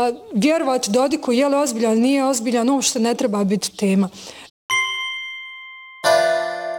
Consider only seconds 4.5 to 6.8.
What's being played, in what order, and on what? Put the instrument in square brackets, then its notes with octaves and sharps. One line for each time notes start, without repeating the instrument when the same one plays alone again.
[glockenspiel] C6 C7 G7
[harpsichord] F3 D4 B4 [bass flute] E5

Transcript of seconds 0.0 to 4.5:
vjerovati Dodiku je li ozbiljan, nije ozbiljan, uopšte ne treba biti tema.